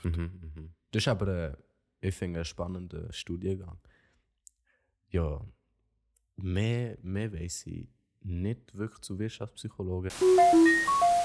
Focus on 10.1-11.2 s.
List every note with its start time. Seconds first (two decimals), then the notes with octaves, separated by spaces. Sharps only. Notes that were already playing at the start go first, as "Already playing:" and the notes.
10.21 F#4
10.38 F5
10.53 E4
10.66 A#6
10.88 C#6
11.02 F5